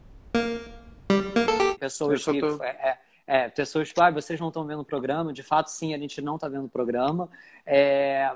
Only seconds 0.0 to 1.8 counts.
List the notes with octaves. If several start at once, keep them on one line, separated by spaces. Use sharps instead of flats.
A#3
G3
A#3
A4
G4